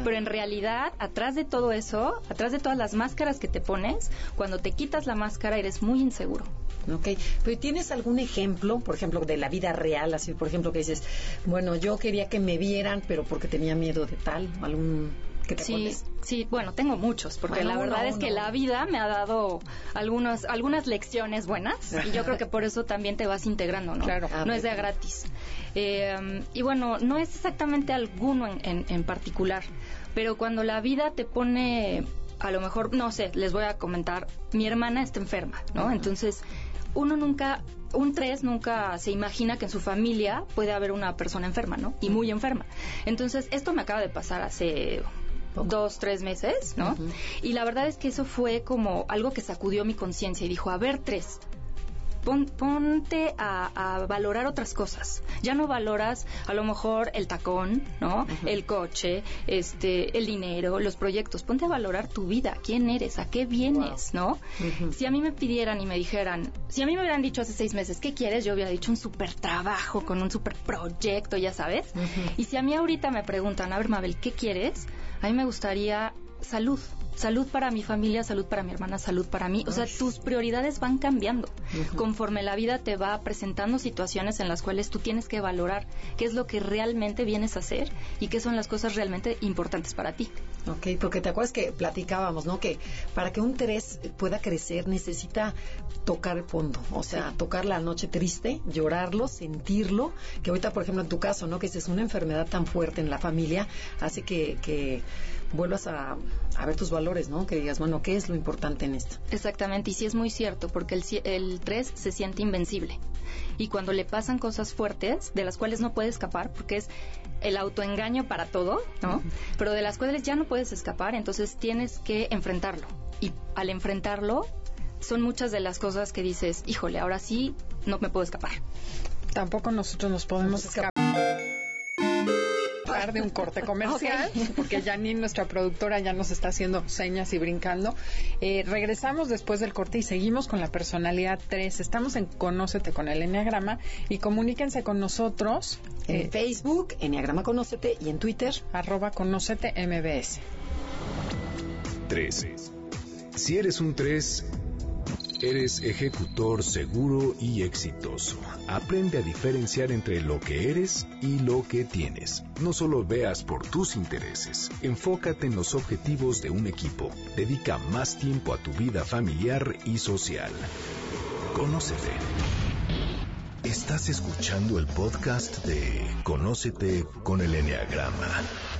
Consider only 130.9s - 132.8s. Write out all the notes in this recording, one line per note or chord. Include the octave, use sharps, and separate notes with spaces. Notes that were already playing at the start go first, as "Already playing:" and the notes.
D#3 B3 D4
A#4 C5 F5
C#7
G#3 D4 F4
G#4 A4 C5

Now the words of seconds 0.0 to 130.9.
Pero en realidad, atrás de todo eso, atrás de todas las máscaras que te pones, cuando te quitas la máscara eres muy inseguro. Ok, pero ¿tienes algún ejemplo, por ejemplo, de la vida real? Así, por ejemplo, que dices, bueno, yo quería que me vieran, pero porque tenía miedo de tal, algún que te Sí, sí, bueno, tengo muchos, porque Bueno, la verdad uno, es que uno. la vida me ha dado algunos, algunas lecciones buenas y yo creo que por eso también te vas integrando, ¿no? Claro. Ah, no es de gratis. Eh, y bueno, no es exactamente alguno en, en- en particular, pero cuando la vida te pone, a lo mejor, no sé, les voy a comentar, mi hermana está enferma, ¿no? Entonces, uno nunca, un tres nunca se imagina que en su familia puede haber una persona enferma, ¿no? Y muy enferma. Entonces, esto me acaba de pasar hace Poco. dos, tres meses, ¿no? Y la verdad es que eso fue como algo que sacudió mi conciencia y dijo, a ver, tres, pon- ponte a, a valorar otras cosas. Ya no valoras a lo mejor el tacón, ¿no? El coche, este, el dinero, los proyectos. Ponte a valorar tu vida, quién eres, a qué vienes, ¿no? Si a mí me pidieran y me dijeran, si a mí me hubieran dicho hace seis meses, ¿qué quieres? Yo hubiera dicho un super trabajo con un super proyecto, ya sabes. Y si a mí ahorita me preguntan, a ver, Mabel, ¿qué quieres? A mí me gustaría salud. Salud para mi familia, salud para mi hermana, salud para mí. O sea, tus prioridades van cambiando conforme la vida te va presentando situaciones en las cuales tú tienes que valorar qué es lo que realmente vienes a hacer y qué son las cosas realmente importantes para ti. Ok, porque te acuerdas que platicábamos, ¿no? Que para que un 3 pueda crecer necesita tocar el fondo, o sea, tocar la noche triste, llorarlo, sentirlo, que ahorita, por ejemplo, en tu caso, ¿no? Que es una enfermedad tan fuerte en la familia, hace que, que vuelvas a, a ver tus valores, ¿no? Que digas, bueno, ¿qué es lo importante en esto? Exactamente, y sí es muy cierto, porque el, el 3 se siente invencible. Y cuando le pasan cosas fuertes, de las cuales no puede escapar, porque es el autoengaño para todo, ¿no? Pero de las cuales ya no puedes escapar, entonces tienes que enfrentarlo. Y al enfrentarlo, son muchas de las cosas que dices, híjole, ahora sí no me puedo escapar. Tampoco nosotros nos podemos Escapar.